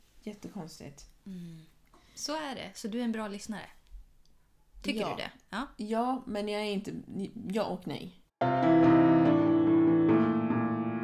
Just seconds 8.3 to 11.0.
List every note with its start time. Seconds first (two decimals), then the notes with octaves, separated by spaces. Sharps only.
8.41 C3 F4
8.62 E3 E4
8.83 C3 D#4
9.04 E3
9.25 A2 D4
9.46 E3
9.67 A2
9.87 E3
10.09 A#2 A3
10.50 A#2